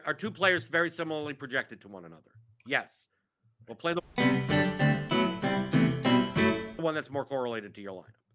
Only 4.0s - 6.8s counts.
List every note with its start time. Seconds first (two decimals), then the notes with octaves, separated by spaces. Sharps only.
4.18 C3 G3 B3
4.49 F#2 D3 G3 D4
4.79 D2 D3 G3 C4
5.11 A2 F#3 B3 E4
5.42 C2 C3 G3 C4 E4
5.73 E2 C3 E3 A3
6.05 B2 G3 C4 E4
6.36 F#2 F#3 A3 E4